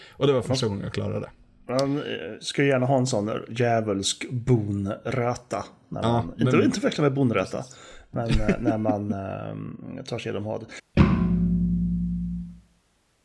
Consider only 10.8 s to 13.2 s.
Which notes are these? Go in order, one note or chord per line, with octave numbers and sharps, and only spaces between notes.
A#1 E2 G#2 F#3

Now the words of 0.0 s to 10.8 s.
Och det var första gången jag klarade det. Man eh, ska gärna ha en sån djävulsk bonröta. När Ja, man, inte, men- inte verkligen med bonröta. Men eh, när man tar sig igenom.